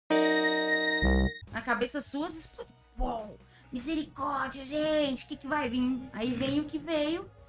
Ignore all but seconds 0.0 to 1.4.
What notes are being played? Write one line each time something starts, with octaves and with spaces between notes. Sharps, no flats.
F#2 D#4 D5 A#6
C2